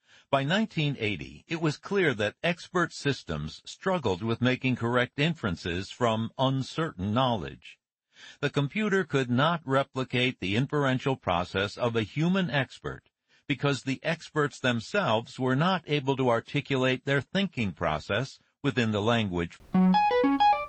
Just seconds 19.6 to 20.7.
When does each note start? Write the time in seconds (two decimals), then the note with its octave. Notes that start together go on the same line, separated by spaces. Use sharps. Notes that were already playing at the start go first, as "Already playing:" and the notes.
19.74 F#3
19.94 G#5
20.11 B4
20.24 C#4
20.40 G#5
20.53 D5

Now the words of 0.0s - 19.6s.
By 1980, it was clear that expert systems struggled with making correct inferences from uncertain knowledge. The computer could not replicate the inferential process of a human expert, because the experts themselves were not able to articulate their thinking process within the language